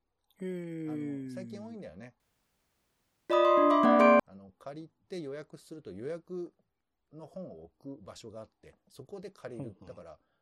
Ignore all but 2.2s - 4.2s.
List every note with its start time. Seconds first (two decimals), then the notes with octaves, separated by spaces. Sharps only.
3.30 F4 D5 D#5 B5 D#6
3.45 C6
3.57 D4
3.70 E5 B5 D6
3.83 A#3 C4 D5 F#5
3.99 A#3 G#4 D5 C6 G6 D7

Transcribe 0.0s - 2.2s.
へあーの、最近多いんだよね。